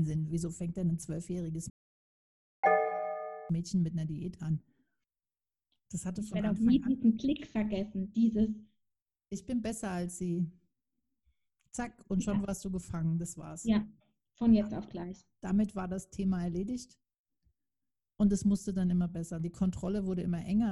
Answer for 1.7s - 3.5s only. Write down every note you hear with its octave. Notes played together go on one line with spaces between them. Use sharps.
A4 D#5 F#5 G5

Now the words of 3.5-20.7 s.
Mädchen mit einer Diät an? Das hatte von Anfang an. Ich werde auch nie diesen Klick vergessen, dieses. Ich bin besser als sie. Zack, und schon ja. warst du gefangen, das war's. Ja, von jetzt auf gleich. Damit war das Thema erledigt. Und es musste dann immer besser. Die Kontrolle wurde immer enger